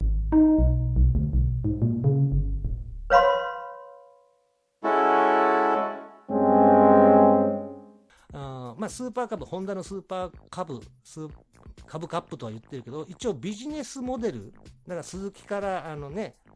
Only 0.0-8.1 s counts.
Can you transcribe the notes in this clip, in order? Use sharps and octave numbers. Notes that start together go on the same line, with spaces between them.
G#1
D#4
B1
B1
D2
B1
G#2
A#2
C#3
G1
D1
B4 C#5 F5 B5 C6
G#3 C#4 E4 F#4 A4
G2 G#3 C4 C#4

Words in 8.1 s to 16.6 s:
あまあスーパーカブ、ホンダのスーパーカブ、スーカブカップとは言ってるけど、一応ビジネスモデル、だからスズキからあのね、